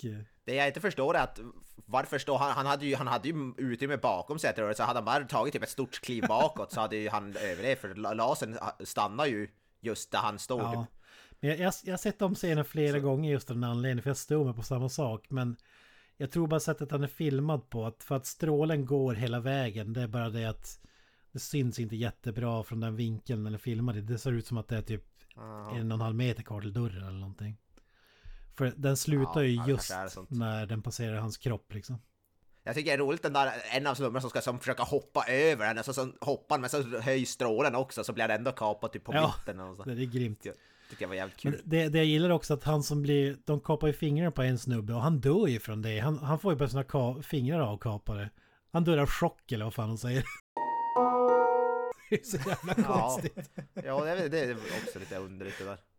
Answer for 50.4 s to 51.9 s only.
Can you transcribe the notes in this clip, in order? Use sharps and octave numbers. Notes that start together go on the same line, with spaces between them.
A#5
B3
A#4